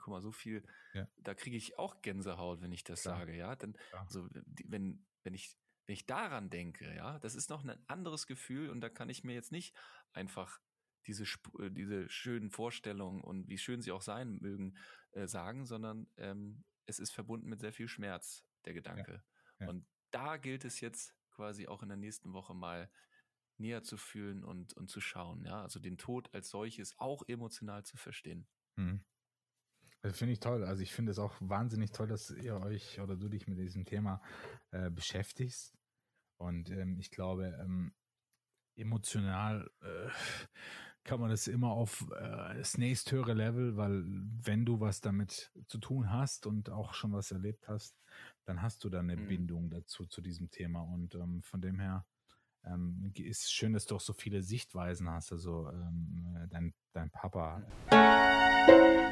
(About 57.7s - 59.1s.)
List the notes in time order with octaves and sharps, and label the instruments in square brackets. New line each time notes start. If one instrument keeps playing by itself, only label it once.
[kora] A3 C#4 [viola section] F#5 A#5
[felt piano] E4 C5 C#5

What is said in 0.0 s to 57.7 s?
Guck mal, so viel, ja. da kriege ich auch Gänsehaut, wenn ich das Klar. sage, ja. Denn ja. also wenn, wenn ich, wenn ich daran denke, ja, das ist noch ein anderes Gefühl und da kann ich mir jetzt nicht einfach diese, äh, diese schönen Vorstellungen und wie schön sie auch sein mögen, äh, sagen, sondern ähm, es ist verbunden mit sehr viel Schmerz, der Gedanke. Ja. Und da gilt es jetzt quasi auch in der nächsten Woche mal näher zu fühlen und, und zu schauen, ja, also den Tod als solches auch emotional zu verstehen. Mhm. Das finde ich toll. Also ich finde es auch wahnsinnig toll, dass ihr euch oder du dich mit diesem Thema äh, beschäftigst. Und ähm, ich glaube, ähm, emotional äh, kann man das immer auf äh, das nächsthöhere Level, weil wenn du was damit zu tun hast und auch schon was erlebt hast, dann hast du da eine mhm. Bindung dazu, zu diesem Thema. Und ähm, von dem her ähm, ist schön, dass du auch so viele Sichtweisen hast. Also ähm, äh, dein, dein Papa, mhm.